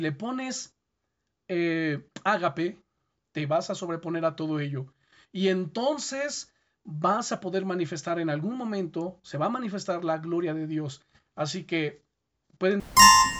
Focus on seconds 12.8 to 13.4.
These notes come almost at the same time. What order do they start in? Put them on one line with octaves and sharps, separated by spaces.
C6 A#5 A5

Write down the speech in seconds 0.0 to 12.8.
le pones eh, ágape, te vas a sobreponer a todo ello. Y entonces vas a poder manifestar en algún momento, se va a manifestar la gloria de Dios. Así que pueden